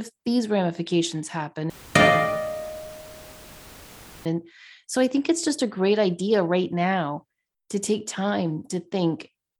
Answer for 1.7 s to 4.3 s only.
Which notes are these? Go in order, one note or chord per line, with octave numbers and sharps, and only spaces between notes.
D5 D#5 F5 G5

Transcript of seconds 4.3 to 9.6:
And so I think it's just a great idea right now to take time to think,